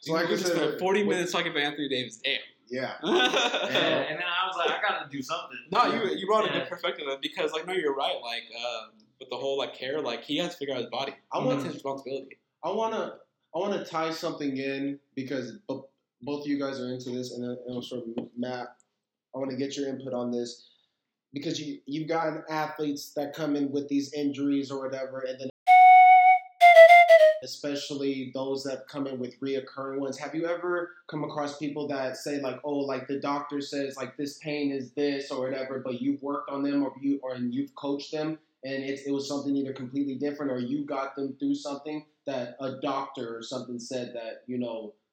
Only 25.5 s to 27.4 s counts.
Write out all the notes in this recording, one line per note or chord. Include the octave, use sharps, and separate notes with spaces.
F#5
F5
E5
F5
E5
D#5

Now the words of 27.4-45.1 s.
especially those that come in with reoccurring ones. Have you ever come across people that say like, oh, like the doctor says like this pain is this or whatever, but you've worked on them or you or and you've coached them, and it's, it was something either completely different or you got them through something that a doctor or something said that you know